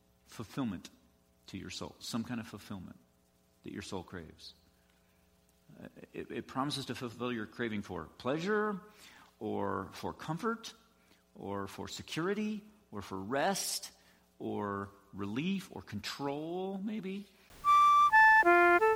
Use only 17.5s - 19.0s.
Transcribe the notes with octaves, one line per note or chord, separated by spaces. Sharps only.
D6
A5
F4
A4